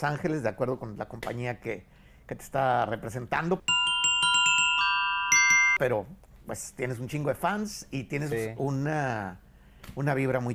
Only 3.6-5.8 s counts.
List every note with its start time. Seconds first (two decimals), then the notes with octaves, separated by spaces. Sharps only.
3.68 B5 F6 F7
3.87 G7
4.04 F7
4.22 B5 F6 G7
4.34 F7
4.46 E7
4.58 F7
4.78 B5 D6 G6
5.32 B5 D6 G6 C7
5.50 C7